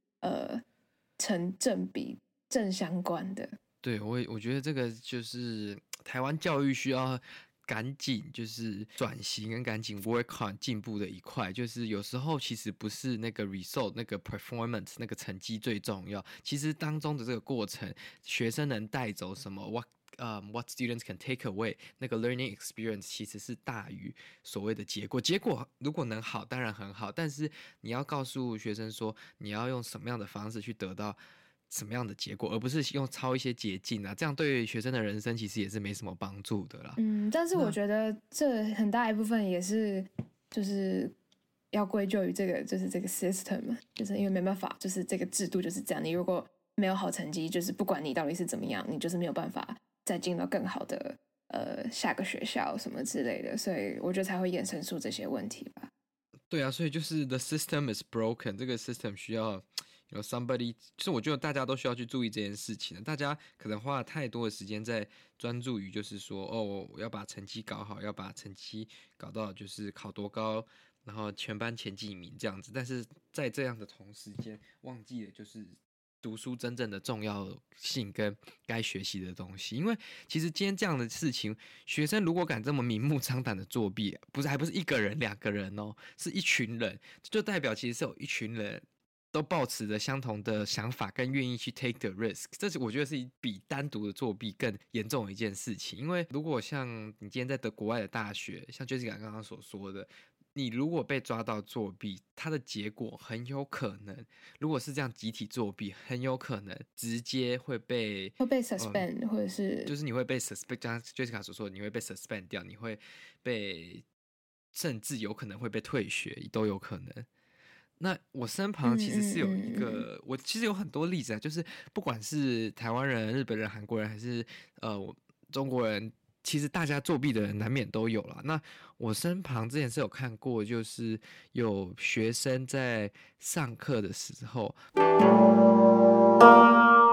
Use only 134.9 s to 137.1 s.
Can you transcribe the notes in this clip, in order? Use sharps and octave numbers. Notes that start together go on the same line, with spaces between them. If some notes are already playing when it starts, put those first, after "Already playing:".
E3 D4 G4 A5
A#2 G3 A3 C#5
A#3